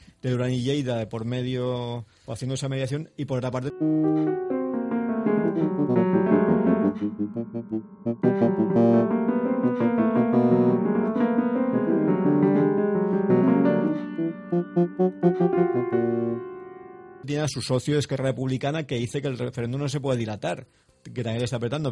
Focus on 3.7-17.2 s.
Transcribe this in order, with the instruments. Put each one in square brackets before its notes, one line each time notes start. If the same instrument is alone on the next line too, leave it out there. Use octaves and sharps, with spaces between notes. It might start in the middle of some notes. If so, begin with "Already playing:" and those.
Already playing: [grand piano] F#4
[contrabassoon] D#3
[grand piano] G4
F#4
C4
A#3
A#3
A3
G#3
G#3
[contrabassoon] E3 [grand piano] G3
[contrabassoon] E3
[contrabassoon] D#3 [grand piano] F#3
[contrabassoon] D3
B2
[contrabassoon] A#2 [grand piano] F#3
[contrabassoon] A2 [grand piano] G3
[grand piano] A3
[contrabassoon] G2 [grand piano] G#3
[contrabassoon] E2 [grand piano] A#3
[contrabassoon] F2 [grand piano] A3
[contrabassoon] G2
G#2
G#2
A#2
A#2
A2
A#2
[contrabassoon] B2 [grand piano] G3
[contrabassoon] A#2
[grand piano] F#3
[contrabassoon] A2
[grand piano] G3
[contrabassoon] A#2
[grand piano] A3
A#3
B3
C4
[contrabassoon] B2 [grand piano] B3
[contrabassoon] A#2 [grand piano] A#3
[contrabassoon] A2 [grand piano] A3
[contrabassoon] B2 [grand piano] A#3
[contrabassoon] B2 [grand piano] A#3
[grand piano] F#3
G3
G#3
A#3
A3
B3
A#3
B3
C4
[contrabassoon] B2 [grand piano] G#3
[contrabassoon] E3 [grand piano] G3
[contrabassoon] D#3
[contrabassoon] D3 [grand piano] F#3
[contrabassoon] D3 [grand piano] G3
[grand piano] G3
G#3
G3
G#3
F#3
G3
[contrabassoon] B2 [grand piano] F#3
[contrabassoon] C3
[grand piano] A#3
[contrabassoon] C#3
[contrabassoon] D3 [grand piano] D4
[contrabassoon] D#3
E3
F3
F3
F#3
[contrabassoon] F3 [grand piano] F#4
[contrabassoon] F3 [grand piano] G4
[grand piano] F4
[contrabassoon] F3 [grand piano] F#4
[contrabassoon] B2 [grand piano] F4
[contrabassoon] A#2 [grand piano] F#4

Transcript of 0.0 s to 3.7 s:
de Durán y Lleida de por medio, o haciendo esa mediación, y por otra parte